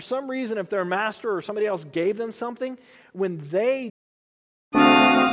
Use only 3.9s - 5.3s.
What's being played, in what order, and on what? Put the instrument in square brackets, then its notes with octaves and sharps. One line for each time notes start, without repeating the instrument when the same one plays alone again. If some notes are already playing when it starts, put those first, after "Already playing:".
[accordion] E2 D3 F#4 [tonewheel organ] A3 C4 [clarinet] D4 [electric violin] F5 D#6